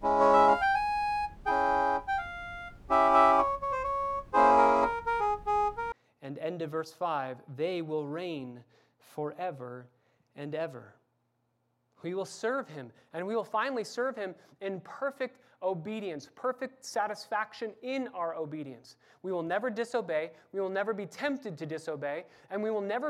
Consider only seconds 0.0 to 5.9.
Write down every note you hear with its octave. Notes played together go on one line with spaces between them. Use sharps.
G#3 C#4 E4
C#5
E5
F5
G5
G#5
C#4 E4 G#4 G5
G5
F5
C#4 E4 G4 E5
E5
C#5
C#5
C5
C#5
A#3 C#4 E4 G#4 C5
A#4
A#4
A#4
G#4
G#4
A#4